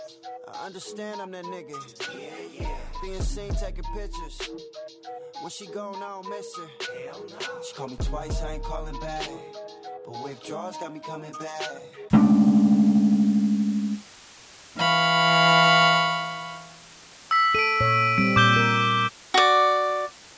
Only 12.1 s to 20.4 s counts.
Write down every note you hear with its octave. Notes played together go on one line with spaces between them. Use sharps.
G#3 A3 C#4 D4
E3 F5 B5 C#6
E6 B6
A4 D7 D#7
A#2 C#5
G3 C4 D7
A#2 D6 G6 G7
A#4
F#4 D5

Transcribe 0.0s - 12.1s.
I understand I'm that nigga. Yeah, yeah. Being seen taking pictures. When she gone, I don't miss her. She called me twice, I ain't calling back. But withdrawals got me coming back.